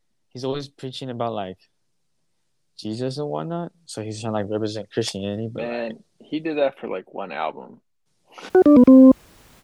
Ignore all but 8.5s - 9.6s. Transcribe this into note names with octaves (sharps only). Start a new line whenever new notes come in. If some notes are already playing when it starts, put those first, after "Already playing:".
F#4
D4
B3
C4